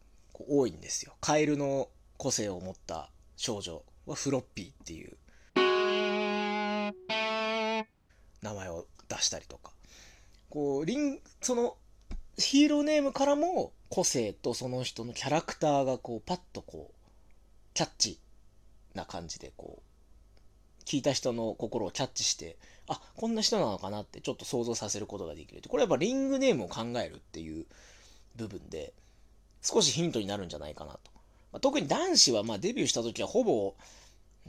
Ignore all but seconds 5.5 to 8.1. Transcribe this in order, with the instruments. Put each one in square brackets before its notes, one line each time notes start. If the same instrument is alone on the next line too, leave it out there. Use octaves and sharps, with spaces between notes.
[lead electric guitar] G#3 [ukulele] F#4
[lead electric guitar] A3